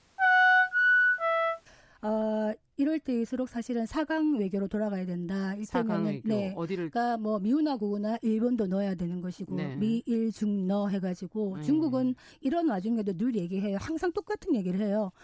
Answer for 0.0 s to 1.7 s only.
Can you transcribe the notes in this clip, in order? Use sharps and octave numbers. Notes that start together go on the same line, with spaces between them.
F#5
F#6
E5